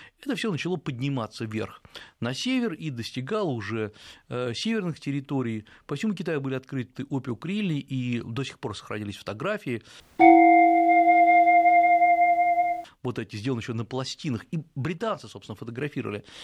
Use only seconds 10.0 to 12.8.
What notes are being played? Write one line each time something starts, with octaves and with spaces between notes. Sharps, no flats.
E4 F5 F#5 C#7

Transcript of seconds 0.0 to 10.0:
это все начало подниматься вверх на север и достигало уже северных территорий. По всему Китаю были открыты опиокрили, и до сих пор сохранились фотографии,